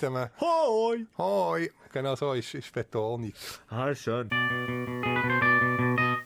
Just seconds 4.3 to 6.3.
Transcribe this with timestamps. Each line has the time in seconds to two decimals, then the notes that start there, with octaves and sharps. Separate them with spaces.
4.31 B2 D5
4.50 B2
4.68 B2
4.87 B2
5.03 B2 G#4
5.16 B4
5.24 B2
5.30 C5
5.42 B2 D5
5.61 B2
5.79 B2
5.98 B2 D#5